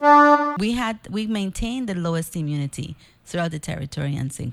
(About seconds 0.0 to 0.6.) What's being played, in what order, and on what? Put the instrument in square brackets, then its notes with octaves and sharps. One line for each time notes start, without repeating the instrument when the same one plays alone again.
[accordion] D4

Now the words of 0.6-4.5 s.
We had we maintained the lowest immunity throughout the territory in St.